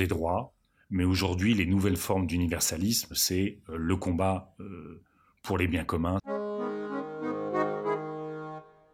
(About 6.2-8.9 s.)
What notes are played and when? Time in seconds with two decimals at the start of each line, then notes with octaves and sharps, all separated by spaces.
6.26 G#3 C#4
6.58 D#3 B3
6.90 D#3 C#4
7.21 G#2 B3 D#4
7.52 D#3 D#4 F#4
7.84 D#3 E4 G#4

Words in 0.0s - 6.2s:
des droits, mais aujourd'hui, les nouvelles formes d'universalisme, c'est le combat pour les biens communs,